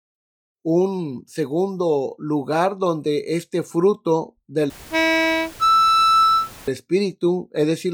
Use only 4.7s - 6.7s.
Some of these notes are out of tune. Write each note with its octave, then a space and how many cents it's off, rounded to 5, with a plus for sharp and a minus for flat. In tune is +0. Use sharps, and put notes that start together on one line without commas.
E4 -30
E6 +5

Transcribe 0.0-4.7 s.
un segundo lugar donde este fruto del